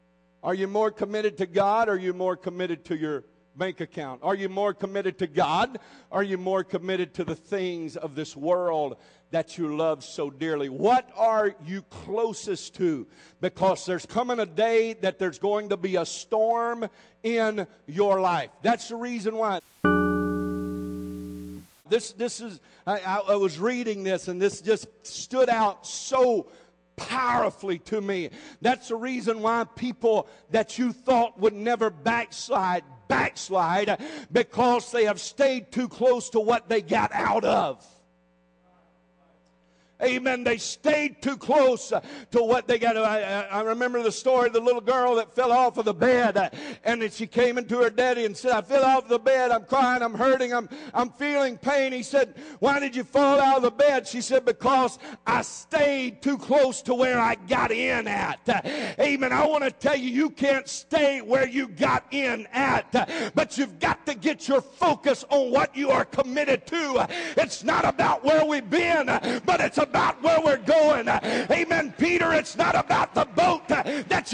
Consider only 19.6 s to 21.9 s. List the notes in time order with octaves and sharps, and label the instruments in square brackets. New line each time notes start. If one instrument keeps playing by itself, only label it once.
[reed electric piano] E2 F#3 D4 G#4 D6 F#6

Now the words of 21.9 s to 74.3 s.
This, this is, I, I was reading this and this just stood out so powerfully to me. That's the reason why people that you thought would never backslide backslide because they have stayed too close to what they got out of. Amen. They stayed too close to what they got. I, I, remember the story of the little girl that fell off of the bed and then she came into her daddy and said, I fell off the bed. I'm crying. I'm hurting. I'm, I'm feeling pain. He said, why did you fall out of the bed? She said, because I stayed too close to where I got in at. Amen. I want to tell you, you can't stay where you got in at, but you've got to get your focus on what you are committed to. It's not about where we've been, but it's about where we're going. Amen. Peter, it's not about the boat that